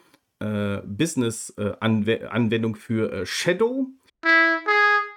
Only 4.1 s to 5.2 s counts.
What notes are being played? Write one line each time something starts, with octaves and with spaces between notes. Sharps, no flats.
E4
G#4